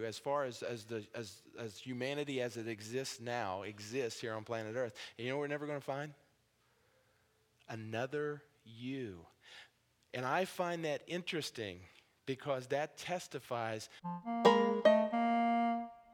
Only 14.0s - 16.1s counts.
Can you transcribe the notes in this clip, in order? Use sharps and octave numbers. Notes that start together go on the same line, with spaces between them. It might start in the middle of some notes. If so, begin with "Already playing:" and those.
F3
A#3
G#3 A#4 B5
A3 D#5
A#3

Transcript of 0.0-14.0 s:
as far as, as, the, as, as humanity as it exists now exists here on planet Earth. And you know what we're never going to find? Another you. And I find that interesting because that testifies